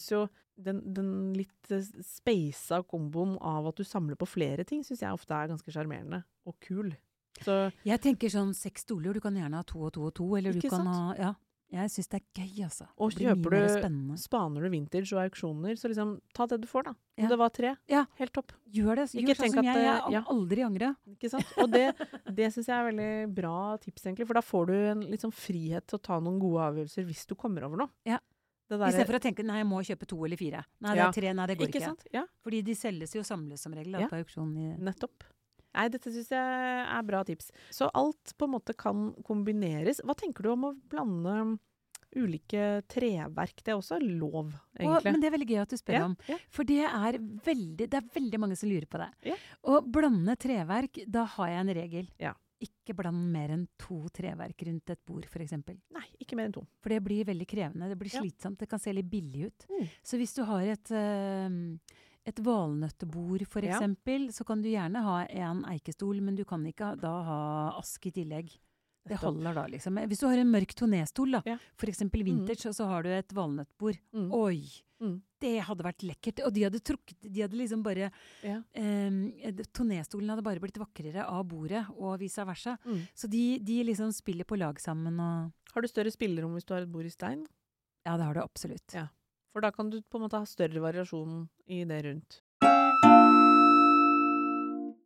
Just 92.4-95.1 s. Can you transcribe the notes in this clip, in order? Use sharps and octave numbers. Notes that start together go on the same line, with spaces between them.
C#4 F5 G5 E6
A#3 D4 F4